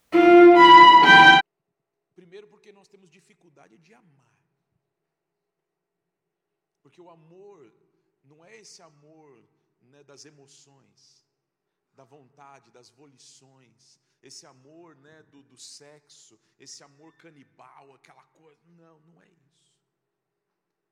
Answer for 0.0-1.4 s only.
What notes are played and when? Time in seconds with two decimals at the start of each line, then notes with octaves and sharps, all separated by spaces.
0.13 F4
0.57 B5
1.04 G5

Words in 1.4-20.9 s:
Primeiro, porque nós temos dificuldade de amar. Porque o amor não é esse amor né, das emoções, da vontade, das volições, esse amor né, do, do sexo, esse amor canibal, aquela coisa. Não, não é isso.